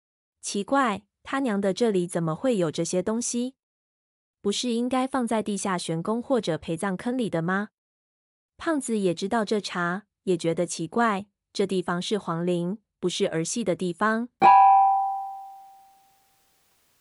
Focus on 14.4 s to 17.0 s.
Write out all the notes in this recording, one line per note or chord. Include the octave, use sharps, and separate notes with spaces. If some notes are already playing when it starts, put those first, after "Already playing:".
G5 G#5 B5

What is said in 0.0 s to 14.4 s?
：“奇怪，他娘的，这里怎么会有这些东西？不是应该放在地下玄宫或者陪葬坑里的吗？”胖子也知道这茬，也觉得奇怪。这地方是皇陵，不是儿戏的地方。